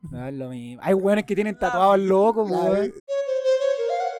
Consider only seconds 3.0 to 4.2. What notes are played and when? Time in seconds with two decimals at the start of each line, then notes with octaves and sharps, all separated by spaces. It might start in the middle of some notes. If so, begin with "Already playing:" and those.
3.09 C#5
3.27 C5
3.43 C5
3.60 C#5
3.78 A#4
3.89 F5
4.00 F#5